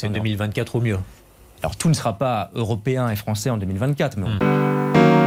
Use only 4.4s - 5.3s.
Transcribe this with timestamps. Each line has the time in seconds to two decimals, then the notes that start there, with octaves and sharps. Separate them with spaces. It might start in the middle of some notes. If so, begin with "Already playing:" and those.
4.41 D3 G3 B3
4.94 D#3 F#3 A#3 C#4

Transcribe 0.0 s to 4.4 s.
En 2024 au mieux. Alors tout ne sera pas européen et français en 2024, mais on hmm.